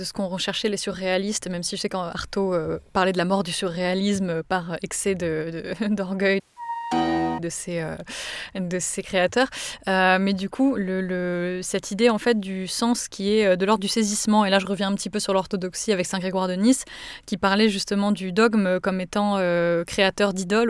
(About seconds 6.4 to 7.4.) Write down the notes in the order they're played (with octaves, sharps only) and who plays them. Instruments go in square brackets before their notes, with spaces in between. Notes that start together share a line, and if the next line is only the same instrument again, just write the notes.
[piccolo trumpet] A#5
[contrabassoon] E2 [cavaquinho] F#5 G5 D#6